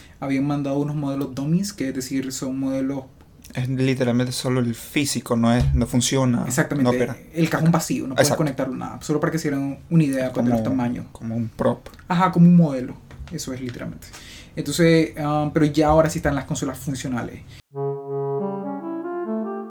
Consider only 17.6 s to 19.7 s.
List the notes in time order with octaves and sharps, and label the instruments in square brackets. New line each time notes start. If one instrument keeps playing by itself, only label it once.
[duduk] C#3
C#3
G3
C#4
E4
F4
A3
G4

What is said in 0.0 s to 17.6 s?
habían mandado unos modelos dummies, que es decir, son modelos Es literalmente solo el físico, no es, no funciona. exactamente No opera. el cajón vacío, no puedes Exacto. conectarlo nada, solo para que se dieran una idea pues, de los tamaños. Como un prop. Ajá, como un modelo. Eso es literalmente. Entonces, um, pero ya ahora sí están las consolas funcionales.